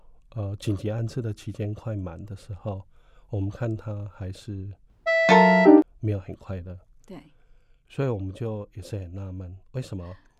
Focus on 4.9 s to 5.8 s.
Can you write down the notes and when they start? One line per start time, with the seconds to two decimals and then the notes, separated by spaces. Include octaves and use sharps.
5.07 E5
5.29 F#3 F4 A4 A#4
5.66 D4 D#4 G4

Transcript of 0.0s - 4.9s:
呃，紧急安置的期间快满的时候，我们看他还是